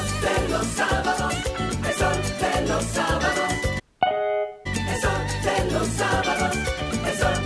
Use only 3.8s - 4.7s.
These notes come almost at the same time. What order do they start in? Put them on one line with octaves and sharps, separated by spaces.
F#5 D#5 G#4